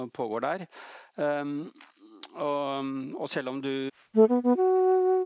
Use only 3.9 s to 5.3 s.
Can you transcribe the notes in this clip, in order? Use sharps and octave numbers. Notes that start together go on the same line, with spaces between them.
A3
B3
B3
F#4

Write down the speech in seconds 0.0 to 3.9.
pågår der. Um, og, og, selv om du